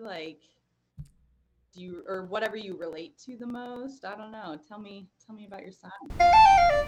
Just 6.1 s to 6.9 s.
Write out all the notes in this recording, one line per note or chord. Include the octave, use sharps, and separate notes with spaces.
F5
A5
G5
F5
D5